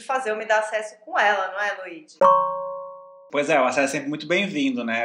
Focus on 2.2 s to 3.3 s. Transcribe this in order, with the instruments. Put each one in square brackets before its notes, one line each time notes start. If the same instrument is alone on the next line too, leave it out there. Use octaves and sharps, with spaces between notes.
[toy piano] C#5 A#5 C6 C#6